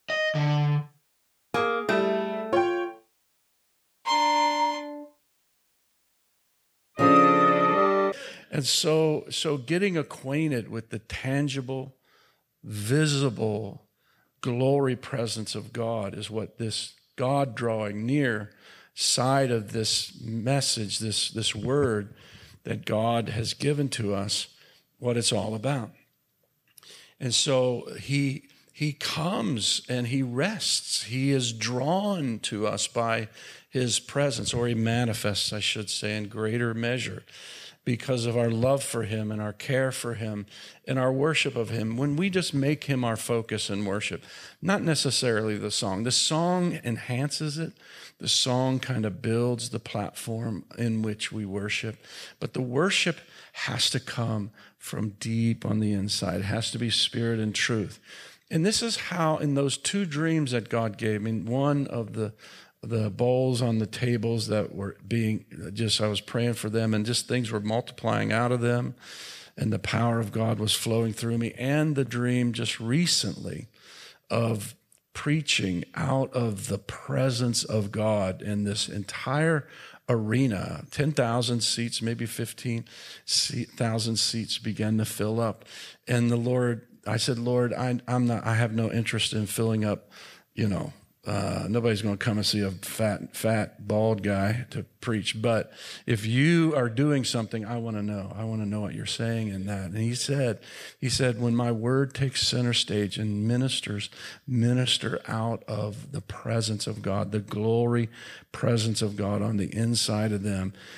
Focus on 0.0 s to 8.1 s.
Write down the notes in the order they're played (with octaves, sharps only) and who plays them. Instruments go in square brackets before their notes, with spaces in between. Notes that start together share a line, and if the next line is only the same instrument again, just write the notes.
[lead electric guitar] D#5
D3
[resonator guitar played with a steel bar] A#3 [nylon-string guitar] G#4
[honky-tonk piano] G3 E4 [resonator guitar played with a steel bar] A3
[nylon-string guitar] F4 [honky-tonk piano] C#5 G5
[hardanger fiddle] D4 C6 [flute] A#5
[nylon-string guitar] C#3 F3 [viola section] D4 A4 D#5 [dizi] D#6
[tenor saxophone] G3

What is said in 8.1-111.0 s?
And so, so getting acquainted with the tangible, visible glory presence of God is what this God drawing near side of this message, this, this word that God has given to us, what it's all about. And so he, he comes and he rests. He is drawn to us by his presence, or he manifests, I should say, in greater measure because of our love for Him and our care for Him and our worship of Him. When we just make Him our focus in worship, not necessarily the song. The song enhances it. The song kind of builds the platform in which we worship. But the worship has to come from deep on the inside. It has to be spirit and truth. And this is how, in those two dreams that God gave me, one of the the bowls on the tables that were being just, I was praying for them and just things were multiplying out of them and the power of God was flowing through me. And the dream just recently of preaching out of the presence of God in this entire arena, 10,000 seats, maybe 15,000 seats began to fill up. And the Lord, I said, Lord, I, I'm not, I have no interest in filling up, you know, uh, nobody's going to come and see a fat, fat, bald guy to preach. But if you are doing something, I want to know. I want to know what you're saying in that. And he said, he said, when my word takes center stage and ministers minister out of the presence of God, the glory presence of God on the inside of them,